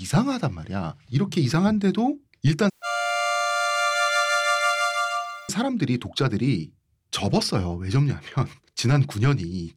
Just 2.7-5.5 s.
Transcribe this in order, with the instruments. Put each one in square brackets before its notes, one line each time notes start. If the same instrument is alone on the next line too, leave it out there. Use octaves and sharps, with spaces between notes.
[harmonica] D5 F5